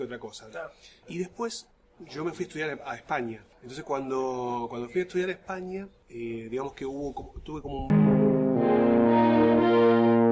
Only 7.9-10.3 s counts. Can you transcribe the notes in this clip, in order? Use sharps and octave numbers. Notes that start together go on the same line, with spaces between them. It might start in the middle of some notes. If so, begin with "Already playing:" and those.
Already playing: D#3 G#3
C3
A#2 G#3 C4
A#3 D#4
A#2 F4 A#4